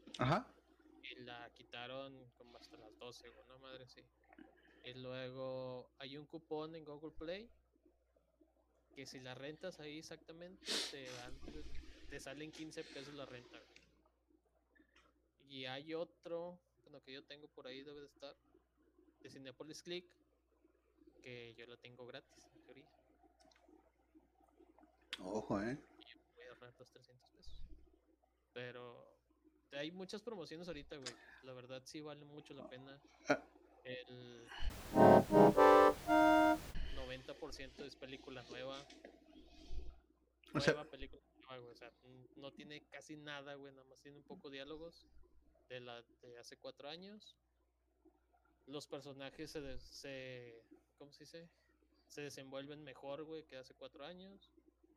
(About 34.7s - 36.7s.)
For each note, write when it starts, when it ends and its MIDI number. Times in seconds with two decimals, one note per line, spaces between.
34.94 35.17 44
34.94 35.17 49
34.94 35.17 54
34.94 35.17 57
34.94 35.17 60
34.94 35.17 63
35.31 35.47 49
35.31 35.47 52
35.31 35.47 55
35.31 35.47 56
35.31 35.47 63
35.57 35.88 62
35.57 35.88 67
35.57 35.88 69
35.57 35.88 71
35.57 35.88 72
35.57 35.88 74
36.08 36.52 63
36.08 36.52 77